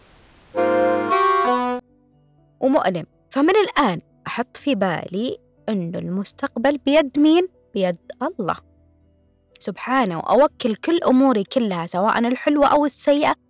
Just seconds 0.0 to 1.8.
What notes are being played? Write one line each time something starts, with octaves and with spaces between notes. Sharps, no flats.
G#2 A#3 F4 C5
F#4 G4 F5 C#6
B3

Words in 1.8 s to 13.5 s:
ومؤلم. فمن الآن أحط في بالي أنه المستقبل بيد مين؟ بيد الله. سبحانه وأوكل كل أموري كلها سواء الحلوة أو السيئة